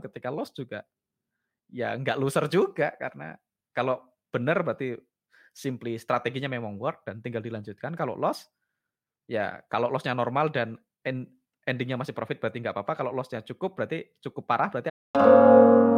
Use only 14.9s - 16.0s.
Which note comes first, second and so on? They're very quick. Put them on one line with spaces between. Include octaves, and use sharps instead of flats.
C#3 G#2 A#3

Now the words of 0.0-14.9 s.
ketika loss juga ya nggak loser juga karena kalau benar berarti simply strateginya memang work dan tinggal dilanjutkan. Kalau loss ya kalau lossnya normal dan end, endingnya masih profit berarti nggak apa-apa. Kalau lossnya cukup berarti cukup parah berarti